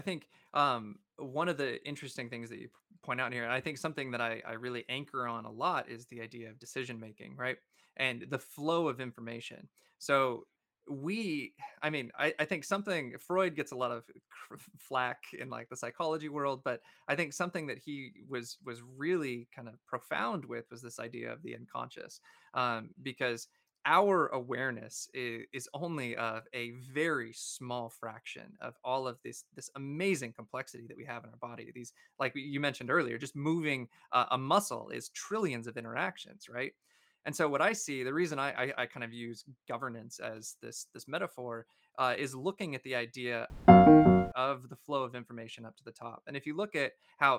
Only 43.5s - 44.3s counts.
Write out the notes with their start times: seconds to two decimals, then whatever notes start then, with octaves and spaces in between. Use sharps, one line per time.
43.68 F#2 F5
43.86 D#3
44.05 F#2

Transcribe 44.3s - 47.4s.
of the flow of information up to the top. And if you look at how